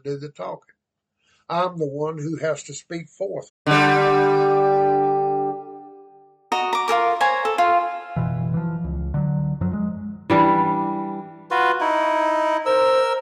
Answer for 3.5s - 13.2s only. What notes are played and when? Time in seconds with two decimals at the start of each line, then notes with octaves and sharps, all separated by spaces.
3.67 D3 G3
6.52 F#4 D#5 A#5 D#6
6.73 A#5 D6
6.88 F4 A4 A#4 D6
7.21 C5 C#5 G#5 A#5
7.45 A4
7.58 F4
8.16 F#1 B2 E3
8.54 E3 F3
8.84 C#2
9.14 D3 F#3
9.61 F#2 F3 F#3
9.73 G#3
10.30 E3 G3 D4
11.51 F4 F#4 B4
11.81 D#4 E4
12.66 A#4 C5 E6